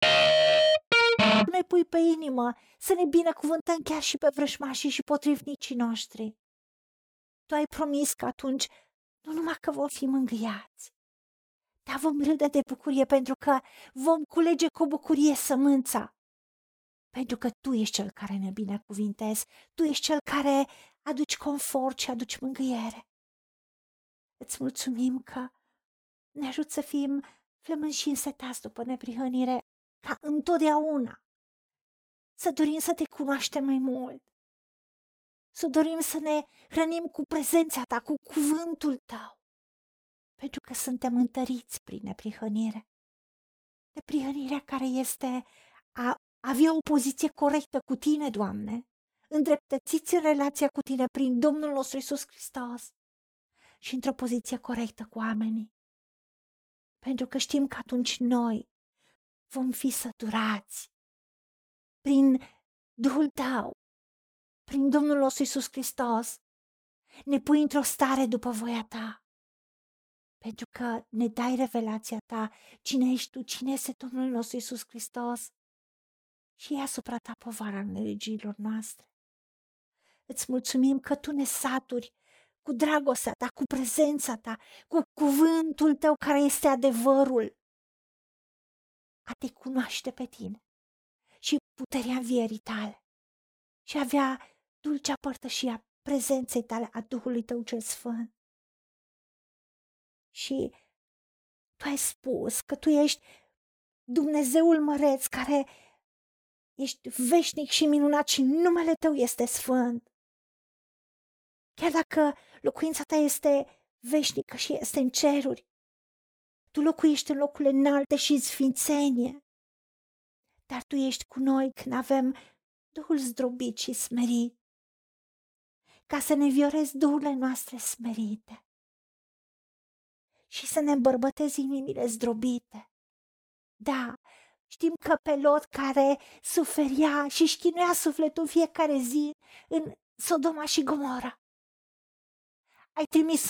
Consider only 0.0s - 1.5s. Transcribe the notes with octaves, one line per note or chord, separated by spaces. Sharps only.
D#5 F5
A#4
G#3 A3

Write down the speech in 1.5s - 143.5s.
ne pui pe inimă să ne binecuvântăm chiar și pe vrăjmașii și potrivnicii noștri. Tu ai promis că atunci nu numai că vom fi mângâiați, dar vom râde de bucurie pentru că vom culege cu bucurie sămânța. Pentru că tu ești cel care ne binecuvintezi, tu ești cel care aduci confort și aduci mângâiere. Îți mulțumim că ne ajut să fim flămânzi și însetați după neprihănire, ca întotdeauna. Să dorim să te cunoaștem mai mult. Să dorim să ne hrănim cu prezența ta, cu cuvântul tău. Pentru că suntem întăriți prin neprihănire. Neprihănirea care este a avea o poziție corectă cu tine, Doamne, îndreptățiți în relația cu tine prin Domnul nostru Isus Hristos. Și într-o poziție corectă cu oamenii. Pentru că știm că atunci noi vom fi săturați prin Duhul tău, prin Domnul nostru Iisus Hristos, ne pui într-o stare după voia ta. Pentru că ne dai revelația ta, cine ești tu, cine este Domnul nostru Iisus Hristos și e asupra ta povara nelegilor noastre. Îți mulțumim că tu ne saturi cu dragostea ta, cu prezența ta, cu cuvântul tău care este adevărul. a te cunoaște pe tine și puterea învierii tale și avea dulcea părtășia prezenței tale a Duhului tău cel Sfânt. Și tu ai spus că tu ești Dumnezeul măreț care ești veșnic și minunat și numele tău este sfânt. Chiar dacă locuința ta este veșnică și este în ceruri, tu locuiești în locurile înalte și în sfințenie. Dar tu ești cu noi când avem Duhul zdrobit și smerit, ca să ne viorezi duhurile noastre smerite și să ne îmbărbătezi inimile zdrobite. Da, știm că pe Lot care suferia și șchinuia sufletul fiecare zi în Sodoma și Gomora. Ai trimis